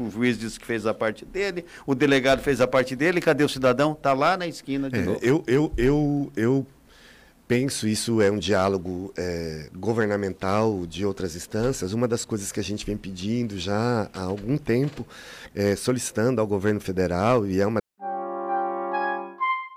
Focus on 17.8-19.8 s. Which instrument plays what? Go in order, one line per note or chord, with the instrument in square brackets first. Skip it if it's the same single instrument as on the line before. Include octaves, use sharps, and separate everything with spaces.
[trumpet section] G3 C#4 F4 G5
G5
G#5
C6